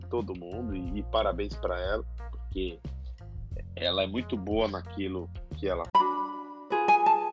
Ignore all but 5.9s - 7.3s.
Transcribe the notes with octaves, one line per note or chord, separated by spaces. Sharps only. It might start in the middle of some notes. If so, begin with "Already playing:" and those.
B5
D4 F#4
F4 G#4 B4
G#5
A5